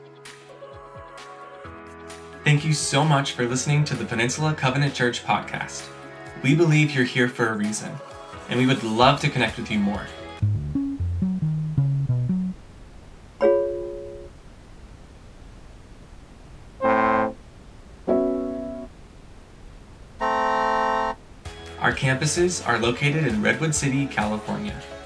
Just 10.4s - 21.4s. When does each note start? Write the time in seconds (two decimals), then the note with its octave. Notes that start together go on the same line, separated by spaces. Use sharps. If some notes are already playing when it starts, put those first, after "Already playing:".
10.42 G#2
10.55 D2
10.75 C#4
10.99 F2
11.22 F#3
11.42 D#3
11.77 C#3
12.09 B2
12.29 F#3
13.41 F4 G#4 C#5 B5
16.82 A2 C4 C5
18.07 B3 C#4 F#4 E5
20.21 A3 C4 A#5